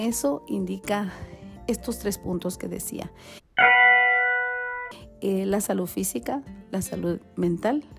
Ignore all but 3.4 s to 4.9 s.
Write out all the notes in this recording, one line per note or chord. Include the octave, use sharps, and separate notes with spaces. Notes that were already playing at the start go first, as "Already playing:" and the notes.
B4 F5 F#5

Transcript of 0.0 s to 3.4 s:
eso indica estos tres puntos que decía,